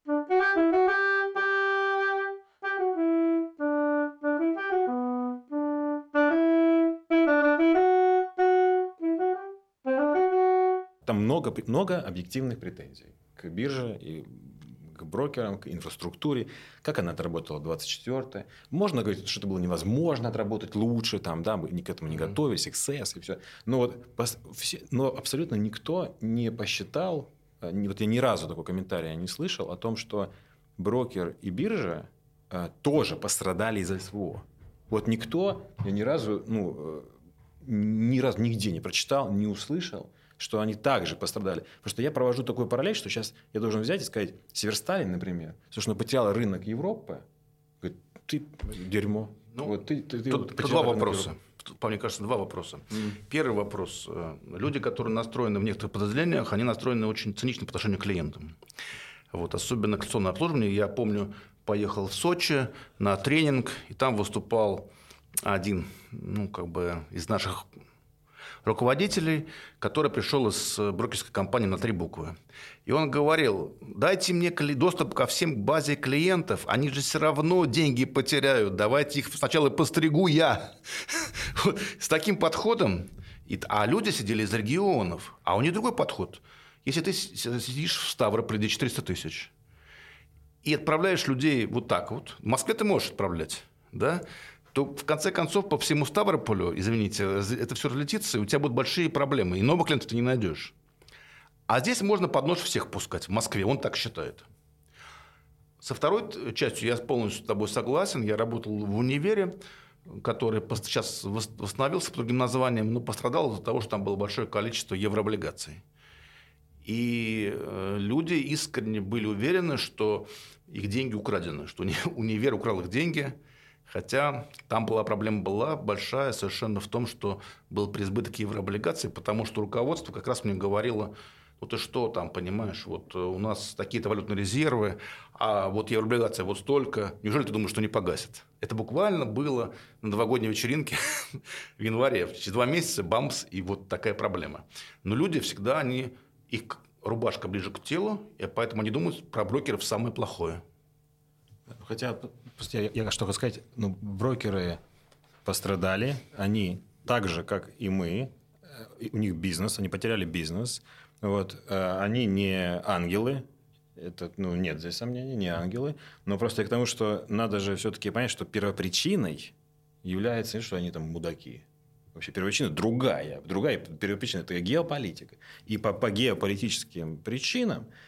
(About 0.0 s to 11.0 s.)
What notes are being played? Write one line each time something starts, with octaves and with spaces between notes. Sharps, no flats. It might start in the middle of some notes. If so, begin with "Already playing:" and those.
D4
F#4
G4
E4
F#4
G4
G4
G4
F#4
E4
D4
D4
E4
G4
F#4
B3
D4
D4
E4
E4
D4
D4
E4
F#4
F#4
E4
F#4
G4
C4
D4
F#4
F#4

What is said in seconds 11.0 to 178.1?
Там много, много объективных претензий к бирже и к брокерам, к инфраструктуре, как она отработала 24 Можно говорить, что это было невозможно отработать лучше, там, да, мы к этому не готовились, XS и все. Но, вот, но абсолютно никто не посчитал, э, вот я ни разу такого комментария не слышал о том, что брокер и биржа а, тоже пострадали из-за СВО. Вот никто, я ни разу, ну, э, ни разу нигде не прочитал, не услышал, что они также пострадали. Потому что я провожу такой параллель, что сейчас я должен взять и сказать, Северсталин, например, собственно, потерял рынок Европы, говорит, ты дерьмо. Ну, вот ты, ты, тут, вот, тут два вопроса. Европы. По мне кажется, два вопроса. Mm. Первый вопрос. Э, люди, которые настроены в некоторых подразделениях, они настроены очень цинично по отношению к клиентам. Вот, особенно конституционное обслуживание. Я помню, поехал в Сочи на тренинг, и там выступал один ну, как бы из наших руководителей, который пришел из брокерской компании на три буквы. И он говорил, дайте мне доступ ко всем базе клиентов, они же все равно деньги потеряют, давайте их сначала постригу я. С таким подходом, а люди сидели из регионов, а у них другой подход. Если ты сидишь в Ставрополе, где 400 тысяч, и отправляешь людей вот так вот, в Москве ты можешь отправлять, да, то в конце концов по всему Ставрополю, извините, это все разлетится, и у тебя будут большие проблемы, и новых клиентов ты не найдешь. А здесь можно под нож всех пускать в Москве, он так считает. Со второй частью я полностью с тобой согласен. Я работал в универе, который сейчас восстановился под другим названием, но пострадал из-за того, что там было большое количество еврооблигаций. И э, люди искренне были уверены, что их деньги украдены, что универ украл их деньги, хотя там была проблема была большая совершенно в том, что был преизбыток еврооблигаций, потому что руководство как раз мне говорило, ну ты что там, понимаешь, вот у нас такие-то валютные резервы, а вот еврооблигация вот столько, неужели ты думаешь, что не погасит? Это буквально было на новогодней вечеринке в январе, через два месяца бамс, и вот такая проблема. Но люди всегда, они, их рубашка ближе к телу, и поэтому они думают про брокеров самое плохое. Хотя, я, я что хочу сказать, ну, брокеры пострадали, они так же, как и мы, э, у них бизнес, они потеряли бизнес, вот, э, они не ангелы, это, ну, нет здесь сомнений, не ангелы, но просто к тому, что надо же все-таки понять, что первопричиной является, что они там мудаки. Вообще первопричина другая. Другая первопричина– это геополитика. И по, по геополитическим причинам